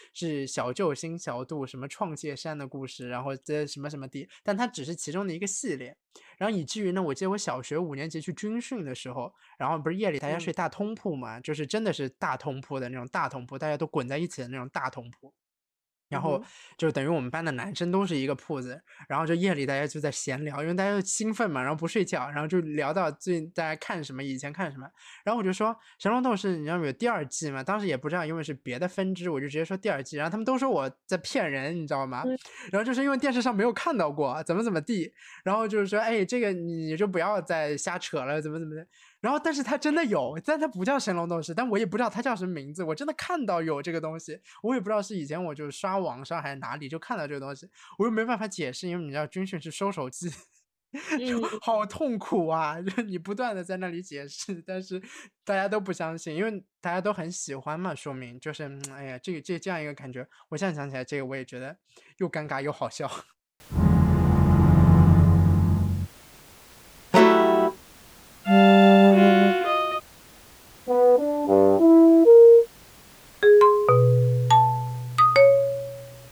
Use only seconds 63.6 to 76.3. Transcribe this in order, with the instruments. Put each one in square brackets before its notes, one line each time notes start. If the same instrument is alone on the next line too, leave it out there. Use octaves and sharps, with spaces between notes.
[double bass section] F#1 E2 D3 E3 F3 G#3
[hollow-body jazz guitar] F#3 G3 A3 E4 F#4
[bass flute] G3 [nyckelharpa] F5 A5
[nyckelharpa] F4 F#4
D#5
[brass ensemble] B3
D4
G2
E4
A#4
[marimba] G#4
C6
B2
A5
D#6
C#5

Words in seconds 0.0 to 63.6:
是小救星小度什么创界山的故事，然后这什么什么的，但它只是其中的一个系列。然后以至于呢，我记得我小学五年级去军训的时候，然后不是夜里大家睡大通铺嘛，就是真的是大通铺的那种大通铺，大家都滚在一起的那种大通铺。然后嗯就等于我们班的男生都是一个铺子，然后就夜里大家就在闲聊，因为大家都兴奋嘛，然后不睡觉，然后就聊到最近大家看什么，以前看什么，然后我就说《神龙斗士》你知道有第二季嘛？当时也不知道，因为是别的分支，我就直接说第二季，然后他们都说我在骗人，你知道吗？然后就是因为电视上没有看到过，怎么怎么地，然后就是说，哎，这个你就不要再瞎扯了，怎么怎么的。然后，但是它真的有，但它不叫神龙斗士，但我也不知道它叫什么名字。我真的看到有这个东西，我也不知道是以前我就是刷网上还是哪里就看到这个东西，我又没办法解释，因为你知道军训是收手机，就好痛苦啊！就是你不断的在那里解释，但是大家都不相信，因为大家都很喜欢嘛，说明就是，嗯哎呀，这个这这样一个感觉。我现在想起来这个，我也觉得又尴尬又好笑。